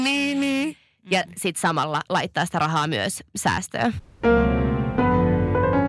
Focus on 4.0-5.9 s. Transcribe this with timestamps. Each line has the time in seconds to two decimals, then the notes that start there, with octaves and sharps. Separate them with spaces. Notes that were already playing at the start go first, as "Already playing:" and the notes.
4.23 C#2 B2 F#3 A3 A#3 C4 A#4
4.98 G#1 F#2 D3 F3 B3 B4
5.55 B4
5.63 C5
5.73 C#4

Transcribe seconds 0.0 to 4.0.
Niin, niin. Ja sitten samalla laittaa sitä rahaa myös säästöön.